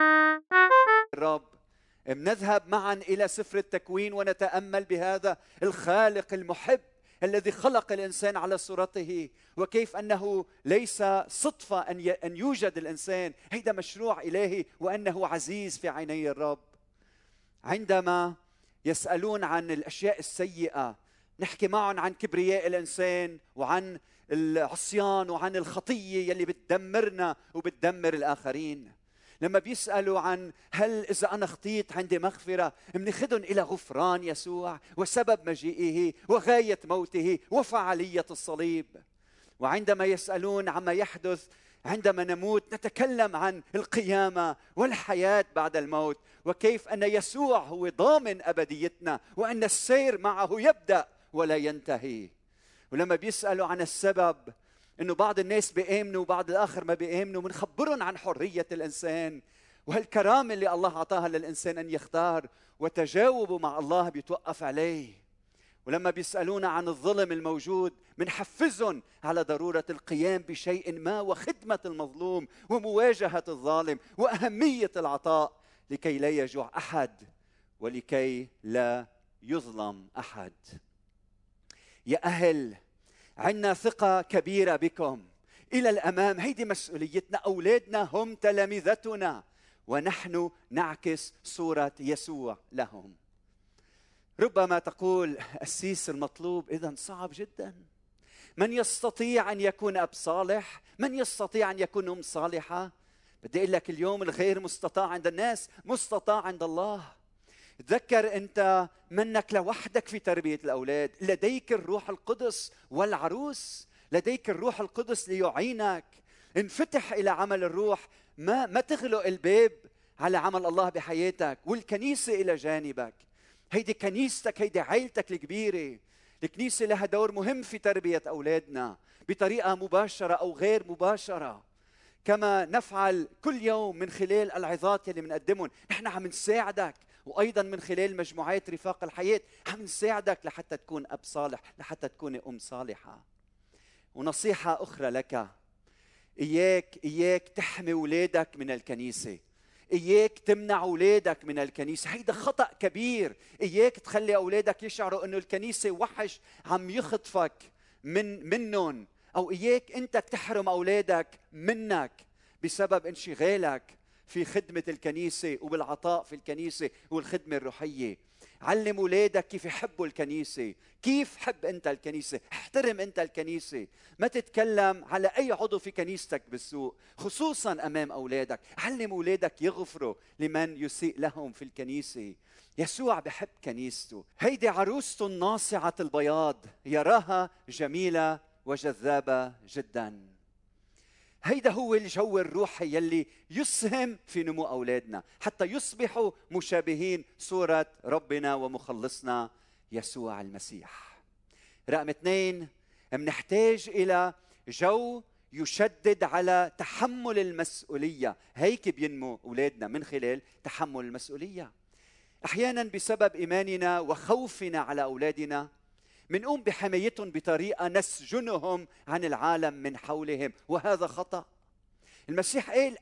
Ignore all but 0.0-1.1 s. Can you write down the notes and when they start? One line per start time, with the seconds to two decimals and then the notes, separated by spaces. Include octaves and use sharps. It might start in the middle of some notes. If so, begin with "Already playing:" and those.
Already playing: D#4
0.53 F#4
0.70 C5
0.87 A4